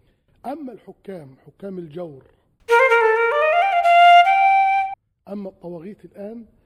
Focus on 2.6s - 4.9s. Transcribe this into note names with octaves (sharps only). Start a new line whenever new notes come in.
A#4
C5
A#4
A4
A#4
D5
D#5
F5
G5
F5
F5
G5